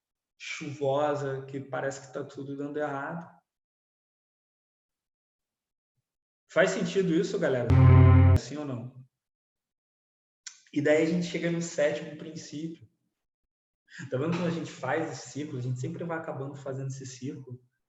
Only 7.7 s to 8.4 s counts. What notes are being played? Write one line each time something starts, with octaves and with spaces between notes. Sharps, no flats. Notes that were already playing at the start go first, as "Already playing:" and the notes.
Already playing: F#2 C3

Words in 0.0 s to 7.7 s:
chuvosa que parece que está tudo dando errado. Faz sentido isso, galera?